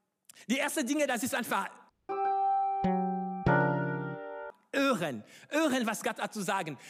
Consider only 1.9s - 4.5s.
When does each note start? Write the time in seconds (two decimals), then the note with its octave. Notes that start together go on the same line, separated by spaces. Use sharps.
2.09 G4 E6
2.25 G5
2.84 F#3
3.46 C#3 F3 D4 A#4 E5
3.60 A#4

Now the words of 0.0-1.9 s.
Die erste Dinge, das ist einfach